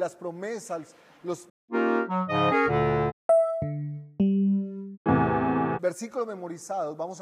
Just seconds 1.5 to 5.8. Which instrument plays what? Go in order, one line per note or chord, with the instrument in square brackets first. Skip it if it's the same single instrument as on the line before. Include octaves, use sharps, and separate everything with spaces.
[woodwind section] A#3 C#4 D#4 F4 G4 A#4
F#3
G#2 C#3 F3 D#5
C#4 G#4 A#4
D2 A#2 D3
[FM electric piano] E5
D3
G3
[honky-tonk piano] E2 A2 C3 E3